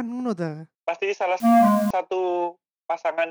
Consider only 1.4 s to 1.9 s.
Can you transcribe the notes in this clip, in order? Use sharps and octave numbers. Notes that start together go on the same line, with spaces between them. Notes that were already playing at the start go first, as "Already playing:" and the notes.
A#3
G#3